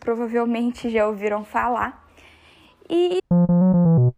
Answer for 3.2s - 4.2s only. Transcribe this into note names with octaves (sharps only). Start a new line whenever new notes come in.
F3
F3
F#3
F3
E3
B2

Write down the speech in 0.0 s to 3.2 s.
provavelmente já ouviram falar. E,